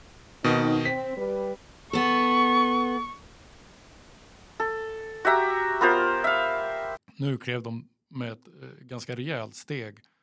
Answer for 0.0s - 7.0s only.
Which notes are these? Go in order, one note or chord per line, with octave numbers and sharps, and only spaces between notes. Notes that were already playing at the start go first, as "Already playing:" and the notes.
B2 D#3 B3 C4 D#4 D#5
C4 B6
G3 B4
B3 A4 C#6
A4
F#4 G4 E5 A#5
B3 F4 A#4 C5
E5 F5